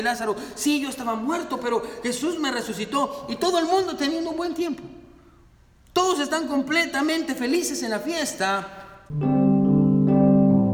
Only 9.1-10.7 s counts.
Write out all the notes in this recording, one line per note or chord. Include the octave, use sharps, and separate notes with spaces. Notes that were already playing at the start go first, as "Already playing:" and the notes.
Already playing: D3
G3 C4 G4
D3
G3 C4 G4
A2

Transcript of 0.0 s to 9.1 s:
Y Lázaro, sí, yo estaba muerto, pero Jesús me resucitó. Y todo el mundo teniendo un buen tiempo. Todos están completamente felices en la fiesta.